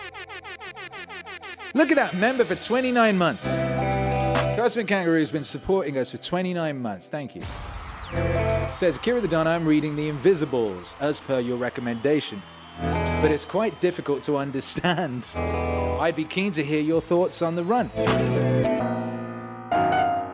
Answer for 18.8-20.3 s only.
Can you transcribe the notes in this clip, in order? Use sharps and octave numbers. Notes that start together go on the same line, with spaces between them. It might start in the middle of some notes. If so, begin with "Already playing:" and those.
Already playing: A#1 A#2 F3 B3 D#5
G#1 F#2 D#3 F#3 F5
F#5
F5